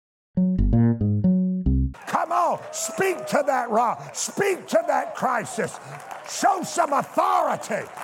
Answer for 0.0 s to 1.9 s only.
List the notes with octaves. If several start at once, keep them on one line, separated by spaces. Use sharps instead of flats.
F#3
G1
A#2
G#2
F#3
C2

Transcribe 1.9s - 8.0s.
Come on, speak to that rock. Speak to that crisis. Show some authority.